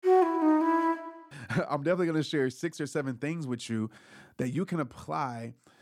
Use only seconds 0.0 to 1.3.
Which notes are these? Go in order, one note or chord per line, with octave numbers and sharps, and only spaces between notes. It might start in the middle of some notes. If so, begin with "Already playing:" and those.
F#4
E4
D#4
E4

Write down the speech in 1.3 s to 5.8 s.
I'm definitely going to share six or seven things with you that you can apply,